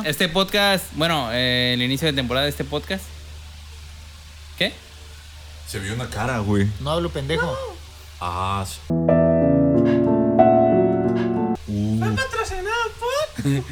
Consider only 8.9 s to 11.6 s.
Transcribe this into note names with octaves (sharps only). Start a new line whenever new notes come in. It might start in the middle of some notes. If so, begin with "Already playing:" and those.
Already playing: E2 E3
E2 D5 E5
C#3
A#2
A3
A#2 E5 F#5
F#3
A#2
A3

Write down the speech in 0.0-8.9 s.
Este podcast, bueno, eh, el inicio de temporada de este podcast. ¿Qué? Se vio una cara, güey. No hablo pendejo. Ah, sí.